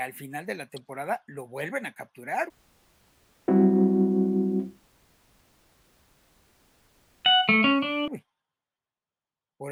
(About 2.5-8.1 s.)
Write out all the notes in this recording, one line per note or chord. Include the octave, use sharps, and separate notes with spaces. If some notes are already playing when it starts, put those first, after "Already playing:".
F#3 G3 C4 E4 F#4
F#5
A3
C#4
D4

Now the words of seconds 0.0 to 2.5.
al final de la temporada lo vuelven a capturar,